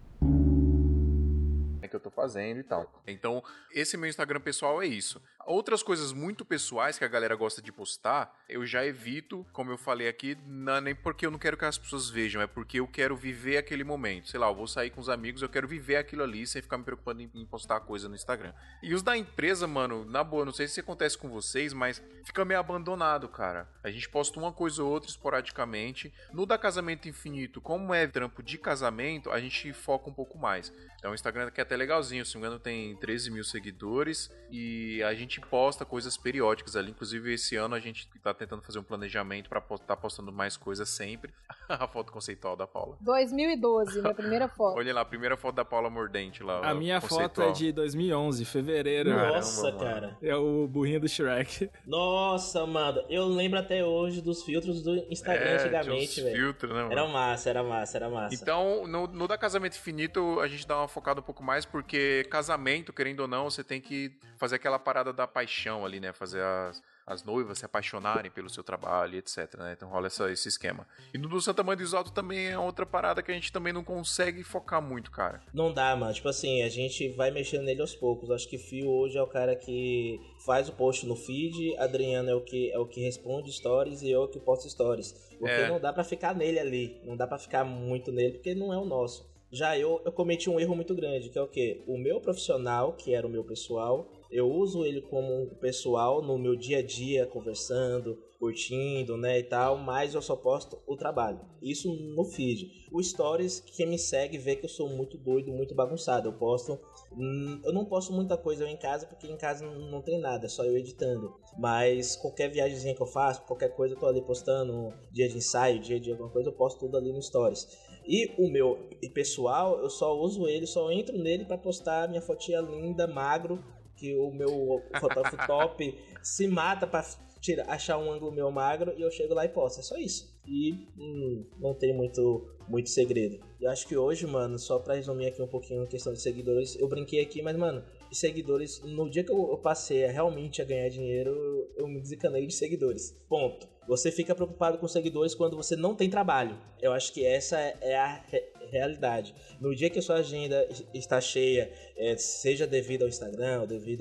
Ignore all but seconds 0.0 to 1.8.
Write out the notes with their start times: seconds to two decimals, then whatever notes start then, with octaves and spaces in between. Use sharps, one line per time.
0.22 D2 C#4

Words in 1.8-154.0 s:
é que eu tô fazendo e tal. Então, esse meu Instagram pessoal é isso. Outras coisas muito pessoais que a galera gosta de postar, eu já evito, como eu falei aqui, não é nem porque eu não quero que as pessoas vejam, é porque eu quero viver aquele momento. Sei lá, eu vou sair com os amigos, eu quero viver aquilo ali sem ficar me preocupando em, postar coisa no Instagram. E os da empresa, mano, na boa, não sei se acontece com vocês, mas fica meio abandonado, cara. A gente posta uma coisa ou outra esporadicamente. No da Casamento Infinito, como é trampo de casamento, a gente foca um pouco mais. Então o Instagram aqui é até legalzinho, se não me engano tem 13 mil seguidores e a gente posta coisas periódicas ali. Inclusive esse ano a gente tá tentando fazer um planejamento pra estar postando mais coisas sempre. a foto conceitual da Paula. 2012, minha primeira foto. Olha lá, a primeira foto da Paula Mordente lá. A minha foto conceitual. é de 2011, fevereiro. Caramba, Nossa, mano. cara. É o burrinho do Shrek. Nossa, mano. Eu lembro até hoje dos filtros do Instagram É, antigamente, velho. filtros, né, mano? Era massa, era massa, era massa. Então, no, no da Casamento Infinito, a gente dá uma focada um pouco mais, porque casamento, querendo ou não, você tem que fazer aquela parada da paixão ali, né? Fazer as, as noivas se apaixonarem pelo seu trabalho, etc, né? Então rola essa, esse esquema. E no do Santa Mãe do também é outra parada que a gente também não consegue focar muito, cara. Não dá, mano. Tipo assim, a gente vai mexendo nele aos poucos. Acho que Fio hoje é o cara que faz o post no feed, Adriano é o que é o que responde stories e eu que posto stories. Porque É. não dá pra ficar nele ali, não dá pra ficar muito nele porque não é o nosso. Já eu, eu cometi um erro muito grande, que é o quê? O meu profissional, que era o meu pessoal, eu uso ele como pessoal no meu dia a dia, conversando, curtindo, né, e tal, mas eu só posto o trabalho. Isso no feed. O Stories, quem me segue vê que eu sou muito doido, muito bagunçado. Eu posto. hum, eu não posto muita coisa eu em casa, porque em casa não, não tem nada, é só eu editando. Mas qualquer viagemzinha que eu faço, qualquer coisa, eu tô ali postando. Dia de ensaio, dia de alguma coisa, eu posto tudo ali no Stories. E o meu pessoal, eu só uso ele, só entro nele pra postar minha fotinha linda, magro, que o meu fotógrafo top se mata pra tirar, achar um ângulo meu magro e eu chego lá e posto. É só isso. E hum, não tem muito, muito segredo. Eu acho que hoje, mano, só pra resumir aqui um pouquinho a questão de seguidores, eu brinquei aqui, mas, mano, seguidores, no dia que eu eu passei a realmente a ganhar dinheiro, eu me desencanei de seguidores. Ponto. Você fica preocupado com seguidores quando você não tem trabalho. Eu acho que essa é a re- realidade. No dia que a sua agenda está cheia, é, seja devido ao Instagram ou devido